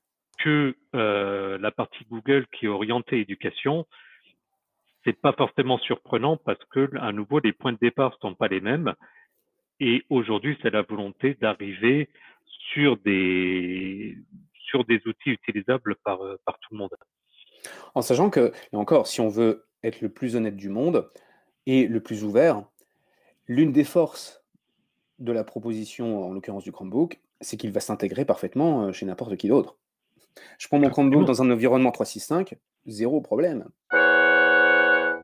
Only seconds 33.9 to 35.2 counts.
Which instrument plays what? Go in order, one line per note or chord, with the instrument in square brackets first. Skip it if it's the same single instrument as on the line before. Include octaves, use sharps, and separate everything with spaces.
[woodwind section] E2 C5 C#5 F#5